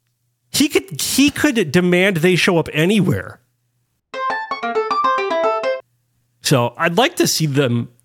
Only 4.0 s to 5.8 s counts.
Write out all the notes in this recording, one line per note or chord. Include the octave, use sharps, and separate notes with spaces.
C5
A5
C#6
A#3
A4
D6
C5
G4
E4
A4
C5